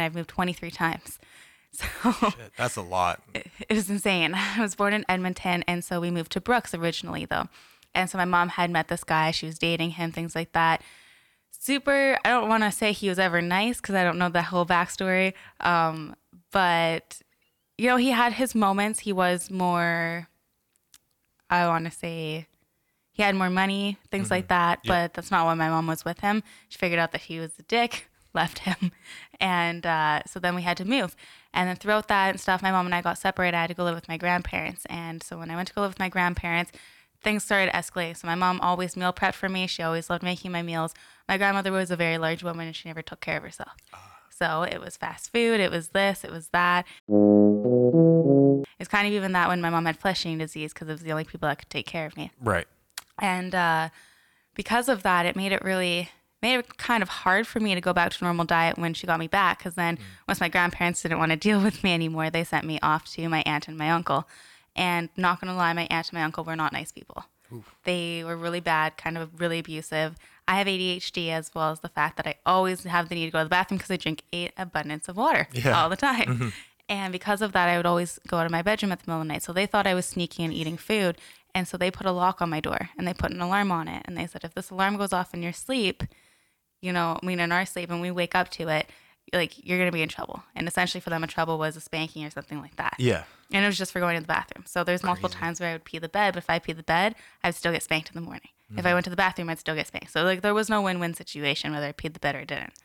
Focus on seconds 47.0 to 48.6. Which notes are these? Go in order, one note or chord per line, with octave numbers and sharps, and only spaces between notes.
G#2
B2
E3
C#3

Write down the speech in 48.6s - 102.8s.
It's kind of even that when my mom had flesh eating disease because it was the only people that could take care of me. Right. And uh, because of that, it made it really made it kind of hard for me to go back to normal diet when she got me back. Because then mm. once my grandparents didn't want to deal with me anymore, they sent me off to my aunt and my uncle. And not gonna lie, my aunt and my uncle were not nice people. They were really bad, kind of really abusive. I have ADHD as well as the fact that I always have the need to go to the bathroom because I drink a abundance of water Yeah. all the time. Mm-hmm. And because of that, I would always go to my bedroom at the middle of the night. So they thought I was sneaking and eating food. And so they put a lock on my door and they put an alarm on it. And they said, if this alarm goes off in your sleep, you know, I mean, in our sleep, and we wake up to it, like you're going to be in trouble. And essentially for them, a trouble was a spanking or something like that. Yeah. And it was just for going to the bathroom. So there's multiple times where I would pee the bed, but if I pee the bed, I'd still get spanked in the morning. If I mm-hmm. went to the bathroom, I'd still get spanked. So like there was no win-win situation whether I peed the bed or didn't.